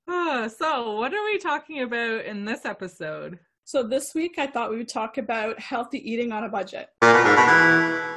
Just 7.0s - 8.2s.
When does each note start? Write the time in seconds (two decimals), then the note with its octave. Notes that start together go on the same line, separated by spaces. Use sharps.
7.02 A#2
7.13 B2
7.25 G#2
7.36 B2
7.48 E3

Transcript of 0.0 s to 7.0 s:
uh, so, what are we talking about in this episode? So this week I thought we would talk about healthy eating on a budget.